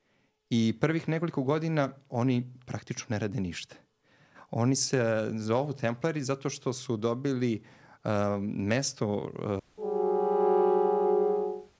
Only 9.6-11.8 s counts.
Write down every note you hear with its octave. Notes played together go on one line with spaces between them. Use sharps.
F#3 G3 F#4 G#4